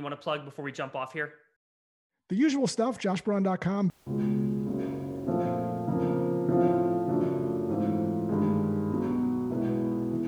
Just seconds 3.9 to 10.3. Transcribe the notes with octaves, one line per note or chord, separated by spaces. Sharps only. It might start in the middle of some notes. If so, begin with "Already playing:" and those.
C#2 B2 G#3
F#1 F#2 C#3
A#2 F3 A3 C4 F4
F2 C#3 F3 A#3
A2 F3 A3 C4 F4
F#2 C#3 F3 A3 D4
G#2 E3 A3 C4 F4
G2 D#3 G#3
B1 B2 F#3
B1 B2 G#3 B3 E4
E3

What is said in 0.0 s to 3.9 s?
you want to plug before we jump off here? The usual stuff, joshbraun.com,